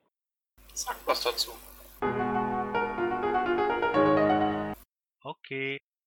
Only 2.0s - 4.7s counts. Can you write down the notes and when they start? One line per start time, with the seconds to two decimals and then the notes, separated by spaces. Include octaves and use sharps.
2.02 B2 G#3 G#4
2.19 F#4
2.35 F#4
2.51 F#4
2.75 A#4
2.98 F4
3.11 F#4
3.23 G#4
3.34 F#4
3.46 F4
3.58 G#4
3.70 A#4
3.82 A#4
3.94 G#2 D#3 G#3 C#5
4.06 C#5
4.17 D#5
4.30 F#5
4.41 F#5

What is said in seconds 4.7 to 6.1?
Okay.